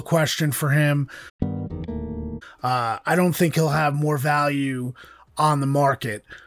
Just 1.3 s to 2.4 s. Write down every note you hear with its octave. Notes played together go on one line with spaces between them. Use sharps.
G2 D#3 G3 B3
F#1 E2 D#3
D1 D#2 A3 A#3